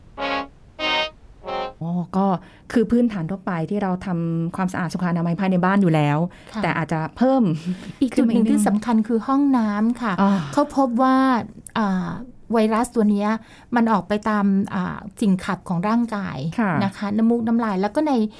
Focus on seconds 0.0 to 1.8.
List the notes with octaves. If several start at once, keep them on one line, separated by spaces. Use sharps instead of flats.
A#2 F3 G#3 C#4
D#3 F#3 C4 D#4
G#2 F#3 C4